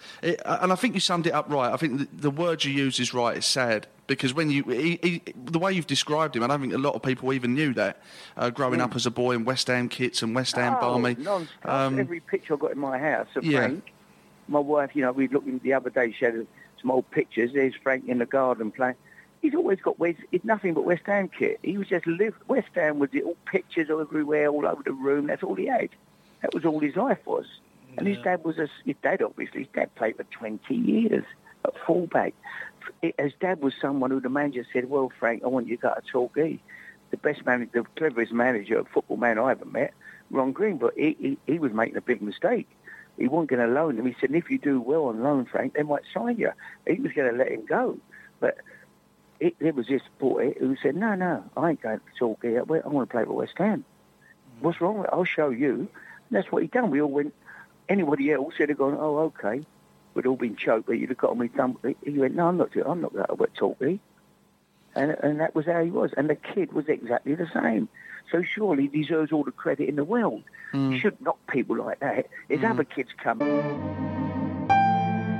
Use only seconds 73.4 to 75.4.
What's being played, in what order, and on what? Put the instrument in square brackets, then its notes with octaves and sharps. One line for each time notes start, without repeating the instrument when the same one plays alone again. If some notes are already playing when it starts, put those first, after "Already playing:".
Already playing: [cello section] D3 A3 D4 A4 D5
G2 D#3 A3 C4 D#4
[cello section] A2 F3 A3 [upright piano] G5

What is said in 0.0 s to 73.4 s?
it, and I think you summed it up right. I think the, the word you use is right. It's sad because when you he, he, the way you've described him, I don't think a lot of people even knew that uh, growing up as a boy in West Ham kits and West Ham oh, Barmy. Um, Every picture I got in my house of yeah. Frank, my wife, you know, we looked in the other day, she had some old pictures. There's Frank in the garden playing. He's always got West, it's nothing but West Ham kit. He was just lived, West Ham was it, all pictures everywhere, all over the room. That's all he had. That was all his life was. And his dad was a, his dad obviously, his dad played for 20 years at fullback. His dad was someone who the manager said, well, Frank, I want you to go to Torquay. The best manager, the cleverest manager, football man I ever met, Ron Green, but he, he, he was making a big mistake. He wasn't going to loan him. He said, if you do well on loan, Frank, they might sign you. He was going to let him go. But it, there was this boy who said, no, no, I ain't going to Torquay. I want to play for West Ham. Mm. What's wrong with it? I'll show you. And that's what he done. We all went, anybody else would have gone, oh, okay. We'd all been choked, but you'd have got me done. He went, no, I'm not, I'm not going to Torquay. And, and that was how he was. And the kid was exactly the same. So surely he deserves all the credit in the world. You should knock people like that. There's mm. other kids come